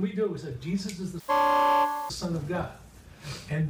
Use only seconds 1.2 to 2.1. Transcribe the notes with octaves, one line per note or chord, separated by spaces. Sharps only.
D4 C#5 C6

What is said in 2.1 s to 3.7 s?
Son of God. And